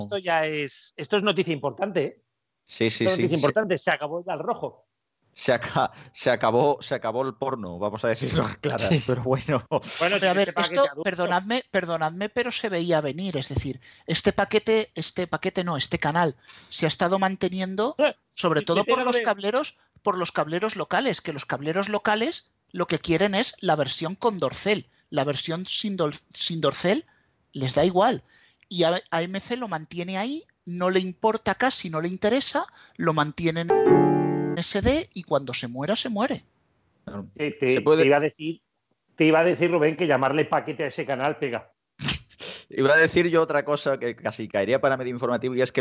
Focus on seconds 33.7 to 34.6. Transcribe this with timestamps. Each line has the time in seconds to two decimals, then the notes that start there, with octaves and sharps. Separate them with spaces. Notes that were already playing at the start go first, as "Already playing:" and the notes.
Already playing: G4 A4
33.86 D3 F#3 B3 D4 F4 F#4 G#4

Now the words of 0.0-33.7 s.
Esto, ya es, esto es noticia importante. ¿eh? Sí, sí, esto sí. Noticia importante, se acabó el rojo se, se, acabó, se acabó el porno, vamos a decirlo claro, pero bueno. Bueno, a ver, esto, perdonadme, perdonadme, pero se veía venir, es decir, este paquete, este paquete no, este canal se ha estado manteniendo, sobre todo por los cableros, por los cableros locales, que los cableros locales lo que quieren es la versión con dorcel, la versión sin, sin dorcel les da igual. Y AMC lo mantiene ahí no le importa casi, no le interesa, lo mantiene en